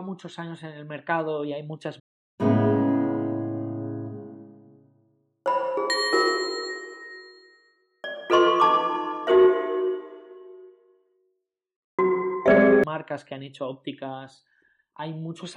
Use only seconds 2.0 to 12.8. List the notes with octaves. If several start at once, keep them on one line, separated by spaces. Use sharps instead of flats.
A2 C#3 G#3 A#3 B3 C#4
C5 B5
G#4
A#6
F#4 A#4
D5
F4 A4 B4 D#5 C6 C#6
D#4 A5 D6
D#4 F#4 G4 A#4 C5 E5
F#4
G#3 C4 G4 G#4 D5 E5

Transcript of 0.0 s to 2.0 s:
muchos años en el mercado y hay muchas